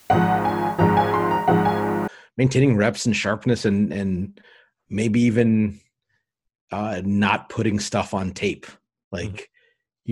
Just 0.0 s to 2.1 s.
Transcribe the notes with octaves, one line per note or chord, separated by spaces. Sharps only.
G#1 G#2 F3 F#5
G#5
G#1 G#2 F3 A#5
G#5
C6
A#5
G#1 G#2 F3 F#5
G#5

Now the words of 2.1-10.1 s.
maintaining reps and sharpness and and maybe even uh, not putting stuff on tape. Like mm-hmm.